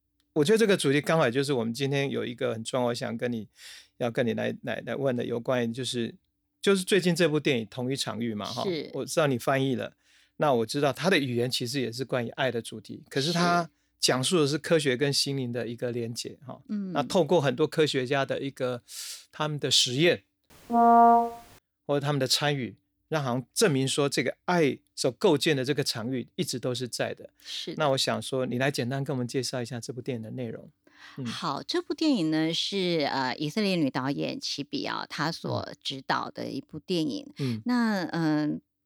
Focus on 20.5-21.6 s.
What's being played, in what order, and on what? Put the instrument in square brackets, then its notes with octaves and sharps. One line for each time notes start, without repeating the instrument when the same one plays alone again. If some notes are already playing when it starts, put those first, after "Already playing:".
[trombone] A#3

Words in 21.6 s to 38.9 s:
或者他们的参与，让好像证明说这个爱所构建的这个场域一直都是在的。是那我想说，你来简单跟我们介绍一下这部电影的内容。嗯好，这部电影呢是呃以色列女导演齐比奥她所指导的一部电影。嗯那嗯，